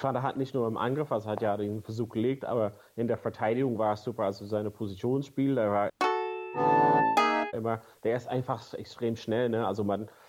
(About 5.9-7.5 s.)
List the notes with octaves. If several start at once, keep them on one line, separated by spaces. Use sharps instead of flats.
F#4 A4
A1 D3 E3 B3 A5
A#3 D#4 G#4 E5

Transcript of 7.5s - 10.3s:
immer, der ist einfach extrem schnell, ne? Also man,